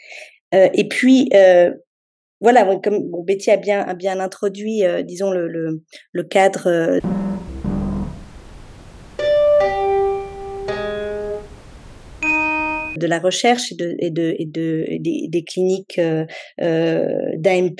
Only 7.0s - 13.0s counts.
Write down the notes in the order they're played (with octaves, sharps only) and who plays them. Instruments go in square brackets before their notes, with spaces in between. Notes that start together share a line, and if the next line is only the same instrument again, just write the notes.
[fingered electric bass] F3 G3
C2
D#1 D3 F3 G3
[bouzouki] D5
G4
G#3
[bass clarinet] D#4 [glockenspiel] D#7